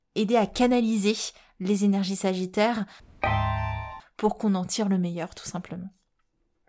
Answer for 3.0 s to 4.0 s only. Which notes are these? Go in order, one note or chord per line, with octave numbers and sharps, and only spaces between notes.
D2 G#2 D#5 E5 G5 A5 A#5 C6